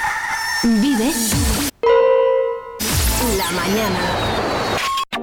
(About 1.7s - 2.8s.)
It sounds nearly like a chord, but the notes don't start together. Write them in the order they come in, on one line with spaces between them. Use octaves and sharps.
A#4 B5 C5